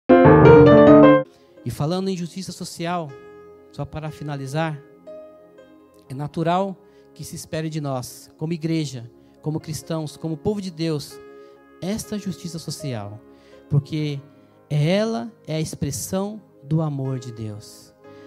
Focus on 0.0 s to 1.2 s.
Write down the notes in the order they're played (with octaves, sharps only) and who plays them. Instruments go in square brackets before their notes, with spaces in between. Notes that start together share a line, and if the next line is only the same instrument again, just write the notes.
[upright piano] C4 F4
D#2 A4
F1 A#4
D3
D5
A3
D5
D3 D#5
C5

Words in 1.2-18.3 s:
E falando em justiça social, só para finalizar, é natural que se espere de nós, como igreja, como cristãos, como povo de Deus, esta justiça social, porque ela é a expressão do amor de Deus.